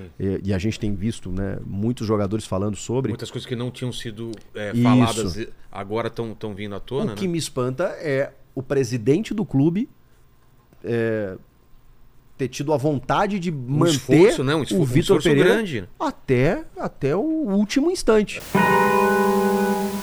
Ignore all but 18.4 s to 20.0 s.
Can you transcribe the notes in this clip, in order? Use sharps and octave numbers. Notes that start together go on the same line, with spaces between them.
G3 G#3 B4 A#5